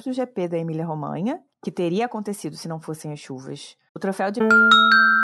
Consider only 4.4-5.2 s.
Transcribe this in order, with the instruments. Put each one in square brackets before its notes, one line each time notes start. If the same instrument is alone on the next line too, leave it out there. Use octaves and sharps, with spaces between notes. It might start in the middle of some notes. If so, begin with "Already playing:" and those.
Already playing: [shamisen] A3
[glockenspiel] F6
E6
G6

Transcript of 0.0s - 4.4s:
do GP da Emília-Romanha, que teria acontecido se não fossem as chuvas, o troféu de